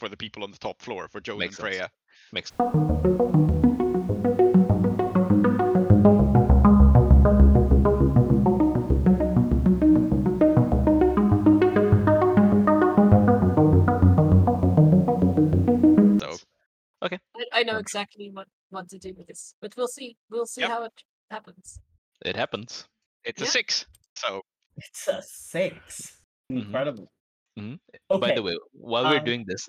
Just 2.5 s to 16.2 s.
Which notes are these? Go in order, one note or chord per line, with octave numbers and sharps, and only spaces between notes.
B3
D#3
D#2
F#3
B3
D#3
D#2
B3
F#4
F#3
G#2
B3
F#4
F#3
G#2
B3
F#4
F#3
G#2
B3
F#4
F#3
G#2
G#3
C#2
B2
C#2
G#3
C#2
B2
C#2
G#3
C#2
B2
C#2
G#3
C#2
B2
C#2
F#3
D#4
B2
C#2
F#3
D#4
B2
C#2
F#3
D#4
B2
C#2
F#3
D#4
B2
C#2
D#4
F#4
G#3
G#2
D#4
F#4
G#3
G#2
D#4
F#4
G#3
G#2
D#4
F#4
G#3
G#2
B3
F#2
D#3
F#2
B3
F#2
D#3
F#2
B3
F#2
D#3
F#2
B3
F#2
D#3
F#2
B3
D#4
G#3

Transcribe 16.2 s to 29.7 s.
So- sense. I, I know exactly what, what to do with this, but we'll see. We'll see Yep. how it happens. It happens. It's a six. So It's a 6 Mhm. Incredible. Mhm. Okay. By the way, while we're Um, doing this,